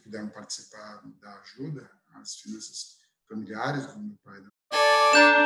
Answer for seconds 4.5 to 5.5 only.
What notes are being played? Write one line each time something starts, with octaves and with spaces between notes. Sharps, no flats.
A4 D5 G#5
D4 A#5 G6 E7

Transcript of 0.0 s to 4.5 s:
puderam participar da ajuda às finanças familiares do meu pai e da